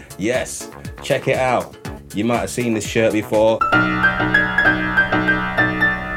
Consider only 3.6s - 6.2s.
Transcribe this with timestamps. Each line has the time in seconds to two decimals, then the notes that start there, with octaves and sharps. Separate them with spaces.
3.61 E6
3.72 B1 F6
4.03 G6
4.20 B1
4.34 G#6
4.58 G#6
4.65 B1 G6
4.97 G6
5.12 B1
5.28 G6
5.57 B1 A6
5.81 A6